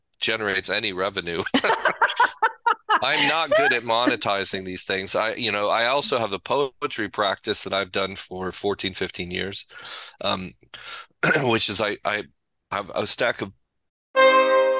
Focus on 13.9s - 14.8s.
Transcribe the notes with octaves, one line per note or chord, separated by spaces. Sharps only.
C4 D#4 G4 C5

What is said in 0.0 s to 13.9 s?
generates any revenue I'm not good at monetizing these things. I, you know, I also have a poetry practice that I've done for 14, 15 years, um, which is I, I have a stack of